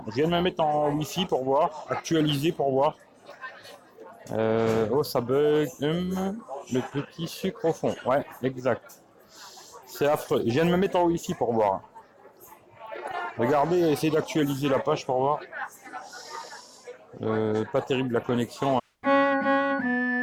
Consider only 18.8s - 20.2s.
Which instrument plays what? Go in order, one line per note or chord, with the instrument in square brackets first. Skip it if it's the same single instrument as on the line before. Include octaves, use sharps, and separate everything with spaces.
[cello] C#4 [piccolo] F#6
[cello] C#4
[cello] B3 [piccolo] A6